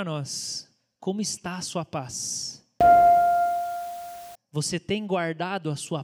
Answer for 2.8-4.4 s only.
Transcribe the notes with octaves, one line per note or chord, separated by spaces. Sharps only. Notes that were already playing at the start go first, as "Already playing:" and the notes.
F5